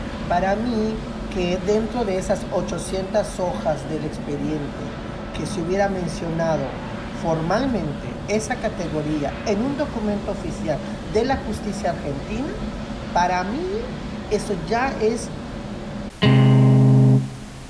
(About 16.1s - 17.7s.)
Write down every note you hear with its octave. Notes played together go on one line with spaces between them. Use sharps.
C3 G#3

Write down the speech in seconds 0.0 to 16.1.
para mí que dentro de esas 800 hojas del expediente que se hubiera mencionado formalmente esa categoría en un documento oficial de la justicia argentina, para mí eso ya es,